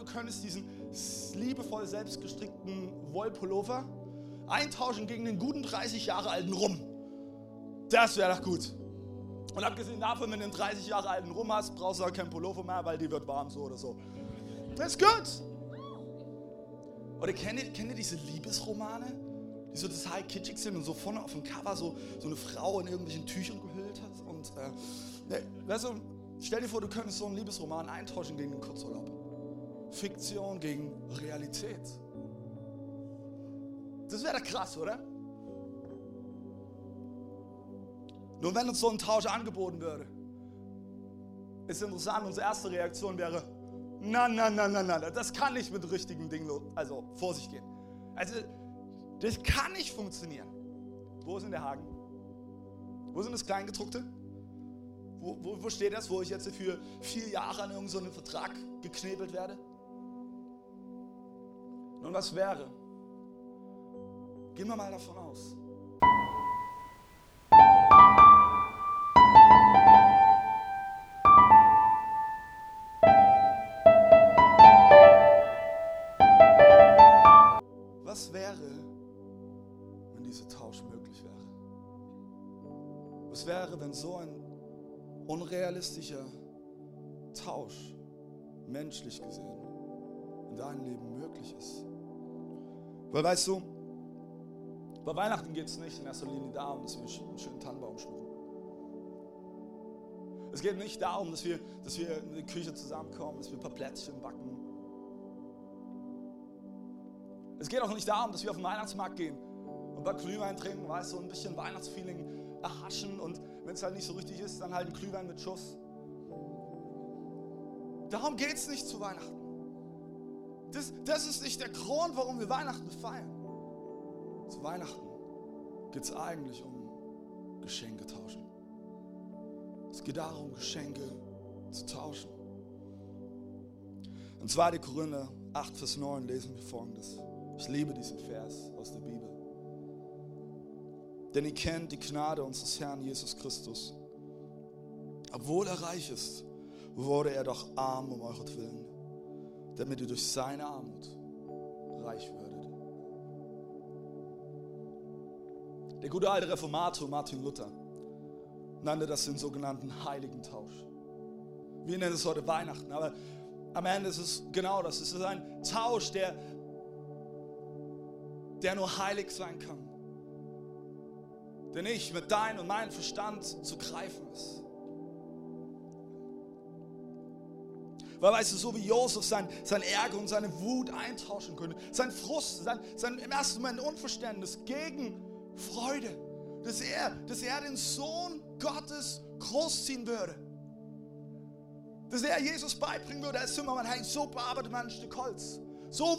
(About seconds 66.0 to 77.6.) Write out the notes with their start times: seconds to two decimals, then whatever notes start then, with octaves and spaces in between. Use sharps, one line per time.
66.02 B5
67.52 A5
67.59 G5
67.91 D6
67.98 B5
68.18 D6
69.16 B5
69.35 A5
69.51 B5
69.55 A5
69.74 G5
69.87 A5
69.94 G5
71.25 D6
71.38 B5
71.50 A5
73.03 E5
73.07 G5
73.86 E5
74.12 E5
74.38 B5
74.59 A5
74.64 G5
74.91 D5
75.03 E5
76.20 G5
76.40 E5
76.59 D5
76.70 G5
76.79 E5
76.98 A5
77.25 D6